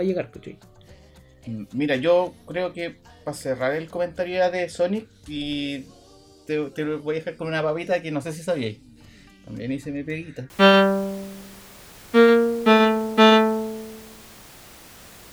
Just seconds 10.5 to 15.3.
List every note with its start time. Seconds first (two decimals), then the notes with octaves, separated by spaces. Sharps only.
10.60 G3
12.14 A#3
12.66 A3
13.18 A3